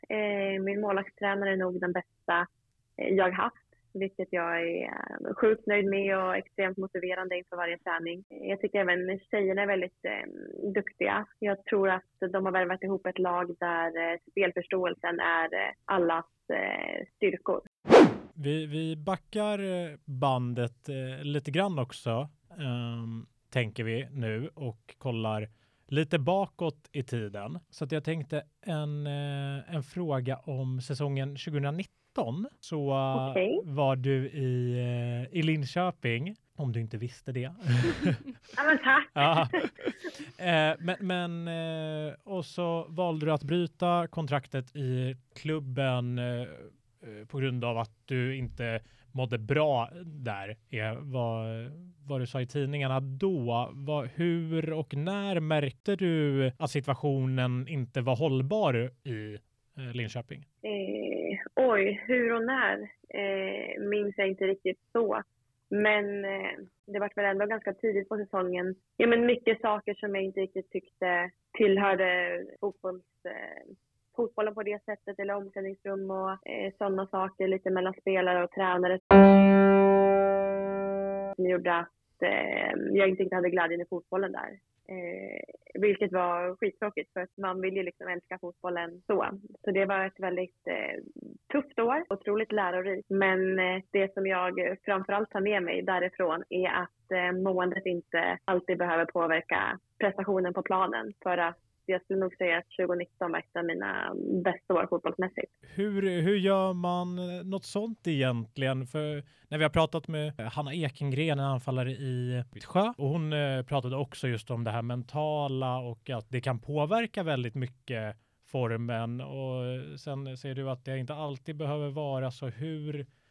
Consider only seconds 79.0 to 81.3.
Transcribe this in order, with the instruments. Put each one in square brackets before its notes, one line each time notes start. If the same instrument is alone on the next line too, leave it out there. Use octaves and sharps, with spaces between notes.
[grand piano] G3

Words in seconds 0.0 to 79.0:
Eh, min målvaktstränare är nog den bästa eh, jag haft, vilket jag är eh, sjukt nöjd med och extremt motiverande inför varje träning. Jag tycker även tjejerna är väldigt eh, duktiga. Jag tror att de har värvat ihop ett lag där eh, spelförståelsen är eh, allas eh, styrkor. Vi, vi backar bandet eh, lite grann också, um, tänker vi nu och kollar lite bakåt i tiden. Så att jag tänkte en, eh, en fråga om säsongen 2019. Så okay. var du i, eh, i Linköping, om du inte visste det. ja, men tack. ja. Eh, men, men och så valde du att bryta kontraktet i klubben Eh, på grund av att du inte mådde bra där är vad, vad du sa i tidningarna då. Vad, hur och när märkte du att situationen inte var hållbar i eh, Linköping? Eh, oj, hur och när eh, minns jag inte riktigt så. Men eh, det var väl ändå ganska tidigt på säsongen. Ja, men mycket saker som jag inte riktigt tyckte tillhörde fotbolls eh, fotbollen på det sättet eller omklädningsrum och eh, sådana saker lite mellan spelare och tränare